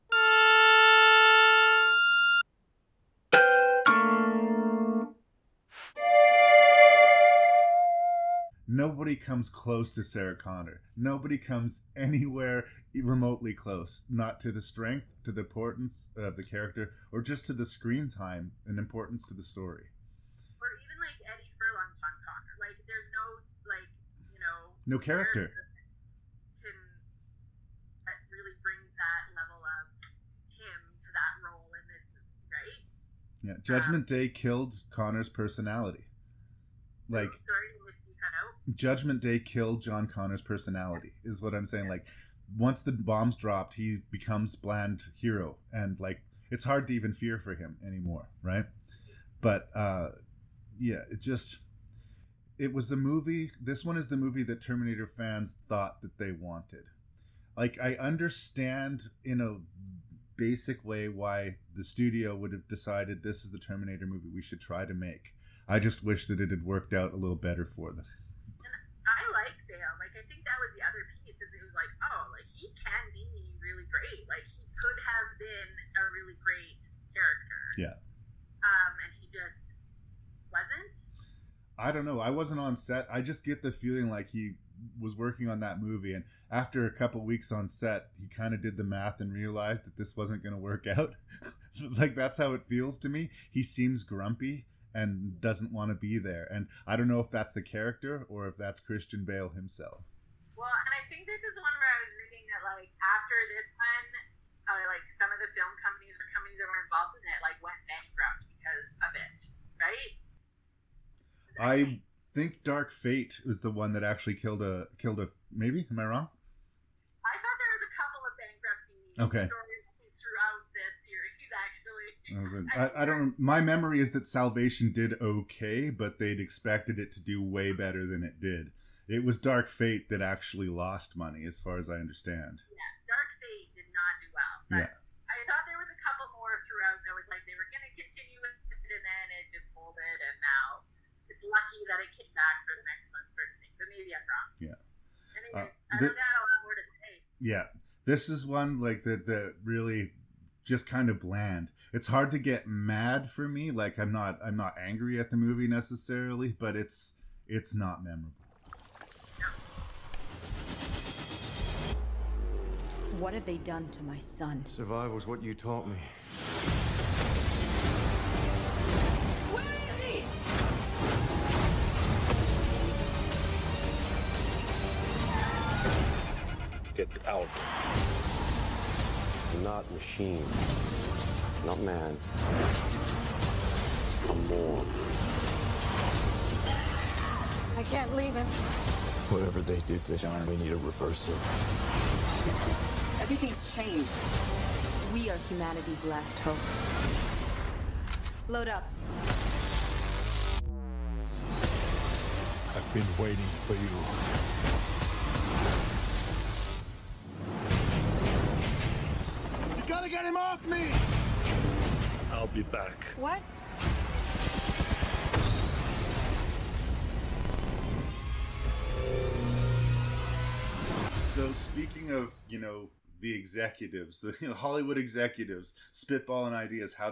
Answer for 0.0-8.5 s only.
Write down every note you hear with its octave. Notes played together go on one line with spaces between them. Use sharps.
A4 F6
B4 C5 G5 F6 G6
A3 A#3 D4 C#6 F6
D5 F5 C7